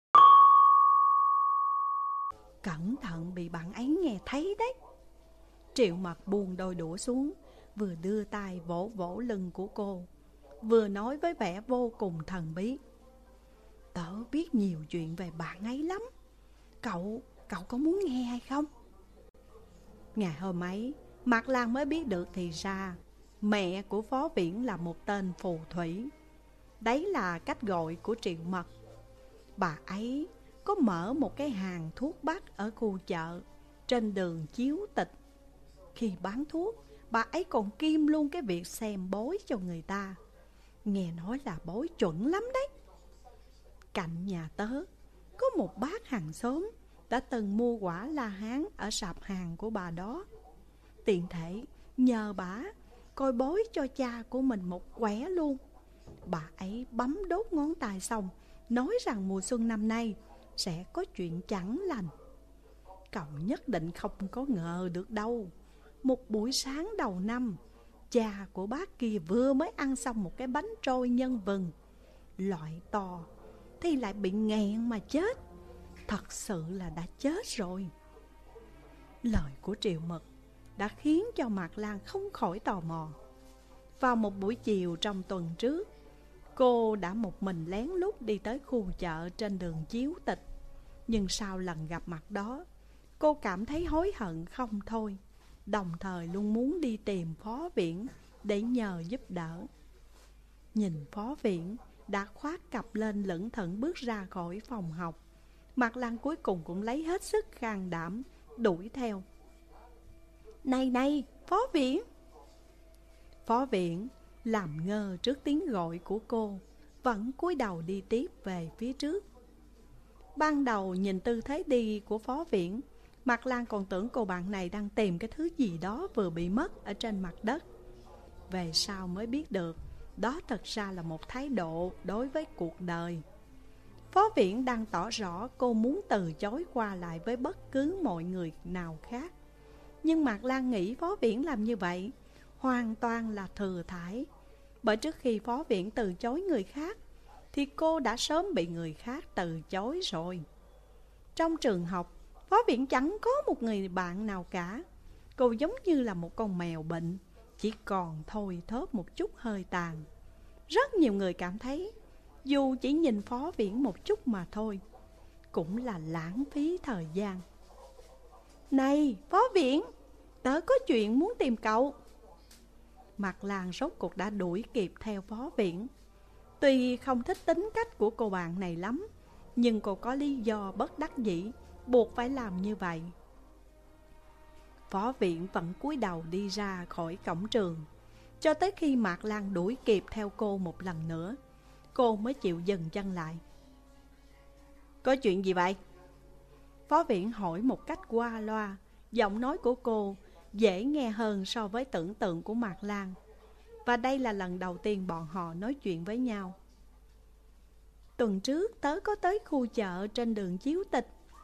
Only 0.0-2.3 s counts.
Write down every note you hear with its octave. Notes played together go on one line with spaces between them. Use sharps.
C#6 D6